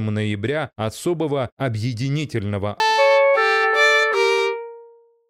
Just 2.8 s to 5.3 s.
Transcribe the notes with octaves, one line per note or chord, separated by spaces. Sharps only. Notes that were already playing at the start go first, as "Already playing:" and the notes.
Already playing: A4
C#5
G4 A4
D5
G4 A#4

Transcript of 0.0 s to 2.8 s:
ноября особого объединительного